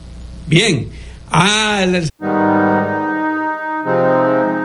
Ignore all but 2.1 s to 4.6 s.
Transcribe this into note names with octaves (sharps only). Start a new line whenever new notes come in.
G#2 D#3 G3 B3 D#4
C3 F3 G#3 C4 D#4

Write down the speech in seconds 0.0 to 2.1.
Bien, Ah,